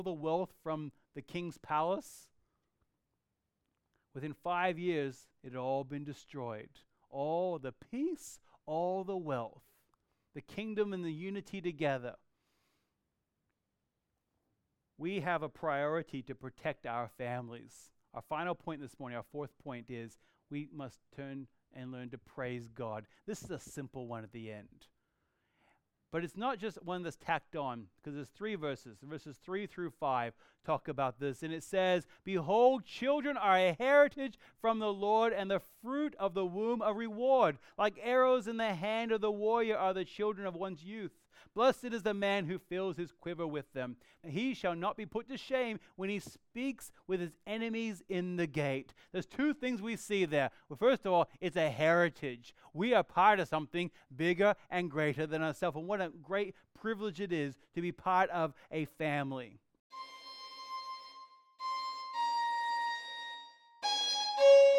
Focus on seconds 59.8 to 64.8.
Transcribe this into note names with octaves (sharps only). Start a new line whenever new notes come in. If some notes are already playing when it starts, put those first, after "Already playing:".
C6
C6
A#5
G#5
C#5